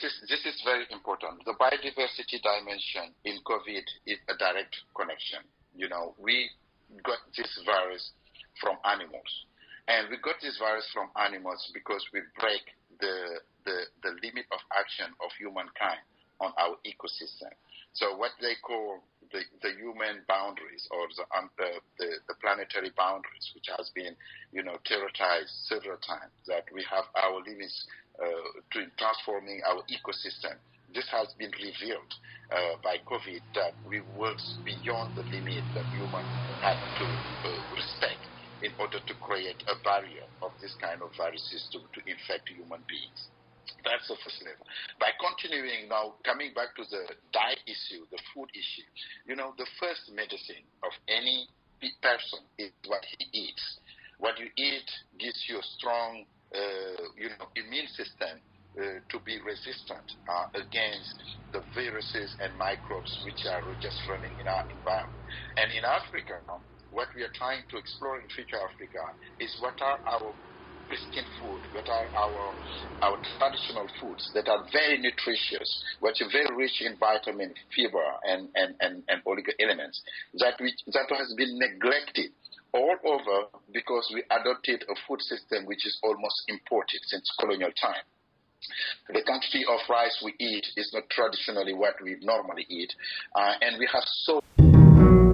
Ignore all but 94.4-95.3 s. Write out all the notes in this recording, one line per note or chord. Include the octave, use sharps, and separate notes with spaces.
E2 C3 D#3
D#2 B2 D#3 G3
A#1 F3 F#3